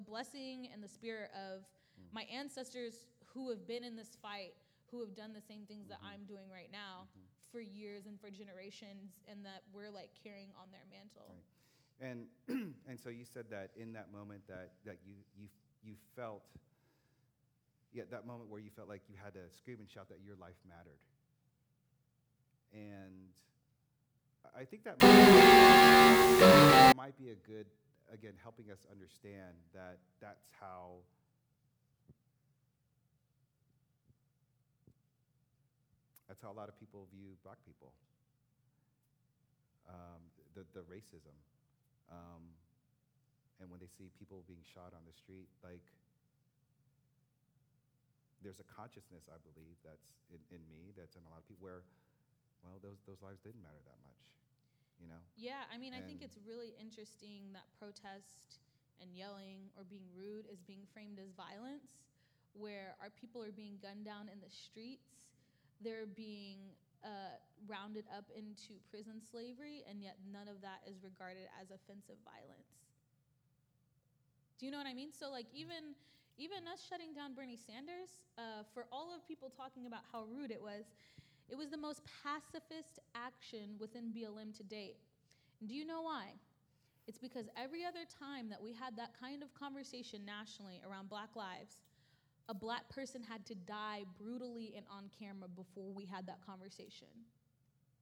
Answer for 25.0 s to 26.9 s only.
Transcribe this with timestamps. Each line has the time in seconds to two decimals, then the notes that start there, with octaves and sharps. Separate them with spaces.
25.02 G3 G#3 B3 G4 G#4
25.33 A#3 F#4 G4
26.41 F#2 G3 A#4 C#5 E6
26.52 D3
26.71 C4 G4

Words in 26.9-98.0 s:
might be a good again helping us understand that that's how That's how a lot of people view black people. Um, the, the racism. Um, and when they see people being shot on the street, like, there's a consciousness, I believe, that's in, in me, that's in a lot of people, where, well, those, those lives didn't matter that much, you know? Yeah, I mean, and I think it's really interesting that protest and yelling or being rude is being framed as violence, where our people are being gunned down in the streets they're being uh, rounded up into prison slavery, and yet none of that is regarded as offensive violence. Do you know what I mean? So, like, even even us shutting down Bernie Sanders, uh, for all of people talking about how rude it was, it was the most pacifist action within BLM to date. And do you know why? It's because every other time that we had that kind of conversation nationally around Black lives, a black person had to die brutally and on camera before we had that conversation.